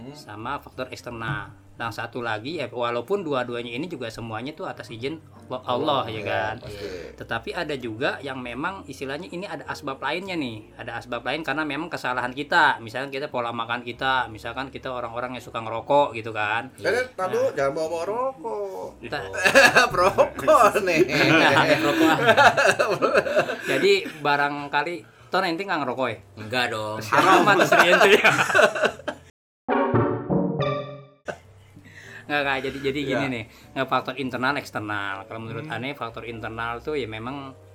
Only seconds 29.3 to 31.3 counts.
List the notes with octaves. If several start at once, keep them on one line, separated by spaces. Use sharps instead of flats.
B3 C#4 G4 G#4 A#4 C#5
A#2 C#3 D4 F#4 A4
D3 E3 F#3 A#3
C#3 D5 D6